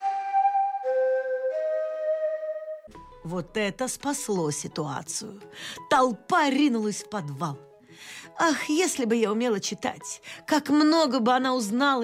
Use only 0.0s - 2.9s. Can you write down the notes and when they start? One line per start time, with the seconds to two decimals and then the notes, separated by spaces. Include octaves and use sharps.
0.02 G5
0.84 C5
1.52 D#5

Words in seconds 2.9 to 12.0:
Вот это спасло ситуацию. Толпа ринулась в подвал. Ах, если бы я умела читать! Как много бы она узнала